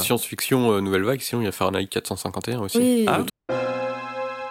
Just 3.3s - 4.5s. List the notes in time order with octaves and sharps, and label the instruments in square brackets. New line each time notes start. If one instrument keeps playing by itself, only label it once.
[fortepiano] B2 C4 F4 [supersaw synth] C5 G#5 E6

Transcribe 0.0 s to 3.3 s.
science-fiction euh, nouvelle vague, sinon il y a Fahrenheit 451 aussi, Oui, Ah, Le oui,